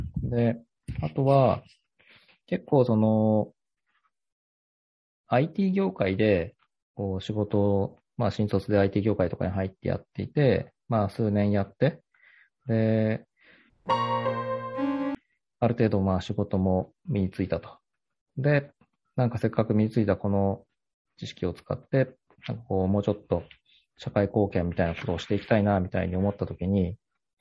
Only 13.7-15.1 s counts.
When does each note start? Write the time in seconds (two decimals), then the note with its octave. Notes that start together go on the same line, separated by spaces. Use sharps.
13.89 A#2 C5 A#5 C#6
14.25 C5
14.75 C#4 D4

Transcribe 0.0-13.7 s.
で、あとは、結構その、IT 業界で、こう、仕事、まあ、新卒で IT 業界とかに入ってやっていて、まあ、数年やって、で、